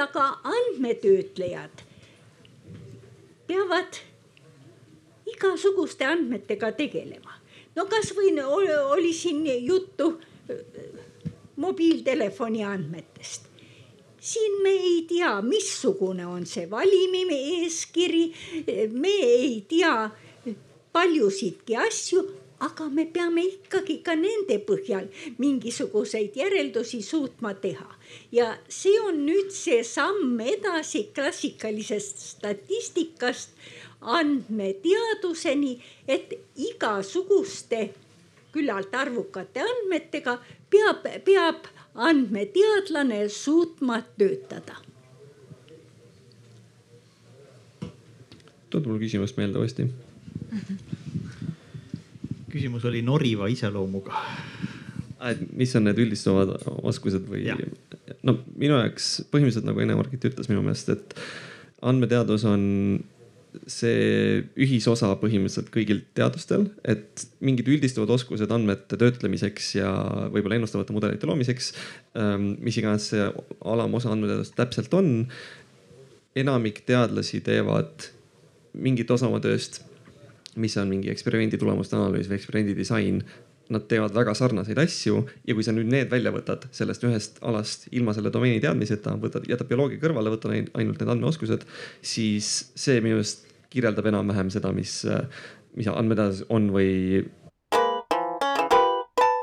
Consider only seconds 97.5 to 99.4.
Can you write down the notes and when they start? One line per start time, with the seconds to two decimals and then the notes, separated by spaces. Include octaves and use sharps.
97.72 G#3 A#3 B4
98.11 E3 F3
98.41 C#4
98.55 C#3 E3
98.71 F4 G4 A#4 B4
99.18 B4 A5